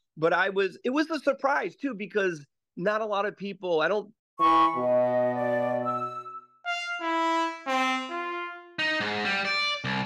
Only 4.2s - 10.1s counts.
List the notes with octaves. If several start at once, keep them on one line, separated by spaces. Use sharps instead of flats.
E3 B5 C#6
B2 D#5
D5
E6
F5
E4
C4
F4
D#4
G#2
G3
D5
C2